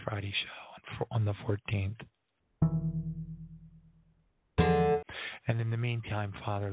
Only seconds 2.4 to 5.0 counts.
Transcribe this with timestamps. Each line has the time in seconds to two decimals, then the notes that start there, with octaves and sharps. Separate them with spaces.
2.62 E1 D#3 E3
4.58 E2 D3 E3 F3 G#3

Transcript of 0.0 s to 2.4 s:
Friday show on the 14th.